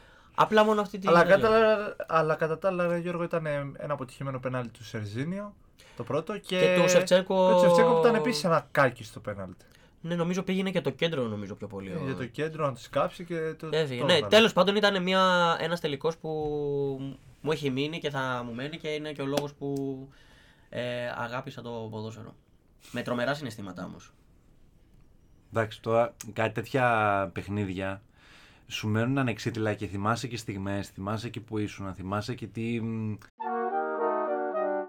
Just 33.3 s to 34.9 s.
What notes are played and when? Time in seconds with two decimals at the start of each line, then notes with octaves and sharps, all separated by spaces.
33.41 A#3 F#4 A5
33.69 A#3 D#4 G4 G5
33.97 A3 D#4 F#4 A#4
34.25 A#3 D4 F#4 D5
34.53 G3 D4 F#4 D#5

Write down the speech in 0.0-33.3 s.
Απλά μόνο αυτή την. Αλλά κατά, αλλά κατά τα άλλα, ρε Γιώργο, ήταν ένα αποτυχημένο πέναλτι του Σερζίνιο. Το πρώτο και. Και του Σεφτσένκο- και του Σεφτσένκο που ήταν επίσης ένα κάκι στο πέναλτι. Ναι, νομίζω πήγαινε και το κέντρο νομίζω πιο πολύ. ο- Για το κέντρο να τη κάψει και το. Έφυγε. το Ναι, έβγαλε. τέλος πάντων ήταν μια, ένας τελικός που μου έχει μείνει και θα μου μένει και είναι και ο λόγος που ε, αγάπησα το ποδόσφαιρο. Με τρομερά συναισθήματα όμως. Εντάξει, τώρα κάτι τέτοια παιχνίδια σου μένουν ανεξίτηλα και θυμάσαι και στιγμές, θυμάσαι και που ήσουν, θυμάσαι και τι μ,